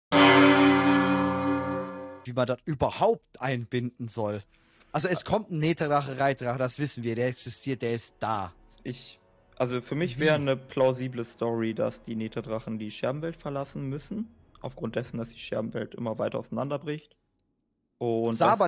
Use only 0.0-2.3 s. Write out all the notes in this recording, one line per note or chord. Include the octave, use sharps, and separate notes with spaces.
F#2 C3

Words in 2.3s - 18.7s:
wie man das überhaupt einbinden soll. Also es kommt ein Netherdrache, Reitdrache, das wissen wir, der existiert, der ist da. Ich. Also für mich wäre eine plausible Story, dass die Netherdrachen die Scherbenwelt verlassen müssen. Aufgrund dessen, dass die Scherbenwelt immer weiter auseinanderbricht. Und Sah aber